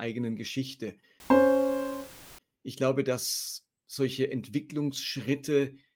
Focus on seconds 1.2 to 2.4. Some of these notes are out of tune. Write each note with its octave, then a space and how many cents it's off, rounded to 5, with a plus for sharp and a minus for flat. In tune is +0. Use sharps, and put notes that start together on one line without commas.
C#4 +0 C5 +0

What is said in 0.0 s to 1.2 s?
eigenen Geschichte.